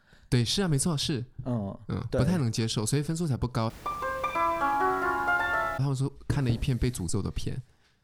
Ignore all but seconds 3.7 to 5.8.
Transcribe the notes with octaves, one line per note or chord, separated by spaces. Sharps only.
D6
C5
D6
E4
C#4
F#4
F4
F5
A5
E5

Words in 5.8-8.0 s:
他们说看了一片被诅咒的片，